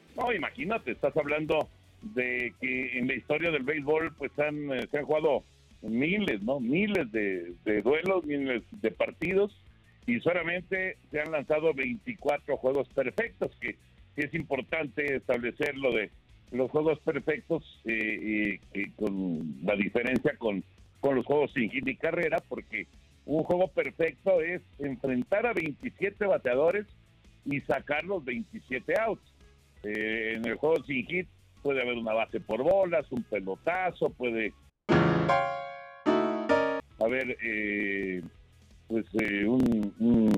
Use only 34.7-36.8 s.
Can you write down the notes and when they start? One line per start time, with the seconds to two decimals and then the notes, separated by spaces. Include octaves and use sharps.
34.89 A1 E2 C#3 E3 F3 G#3
35.28 C#5 F5 G5 C6
36.06 A3 D#4 E4 F#4
36.49 C#4 A#4 D5 D#5